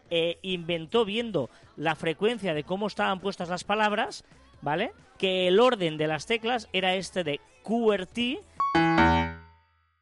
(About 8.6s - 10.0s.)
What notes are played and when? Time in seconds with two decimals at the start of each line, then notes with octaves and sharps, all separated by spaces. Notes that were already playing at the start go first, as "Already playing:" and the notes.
Already playing: C#6
8.75 E3
8.98 E2